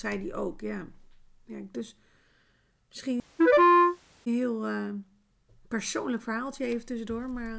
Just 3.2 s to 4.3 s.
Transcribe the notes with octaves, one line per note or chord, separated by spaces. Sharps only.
E4
B4
D5
F4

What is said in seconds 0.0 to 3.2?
zei hij ook. Ja. ja dus misschien